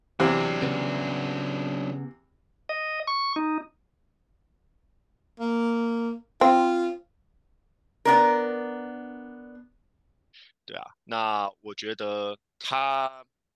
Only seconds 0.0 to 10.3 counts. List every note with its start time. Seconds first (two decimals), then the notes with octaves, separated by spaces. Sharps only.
0.20 E2 C3 F#3 D4
0.62 C#3 B3
2.69 D#5
3.07 C#6
3.36 D#4
5.40 A#3
6.41 C4 F4
8.05 B3 D4 A#4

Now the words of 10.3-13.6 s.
对啊，那我觉得他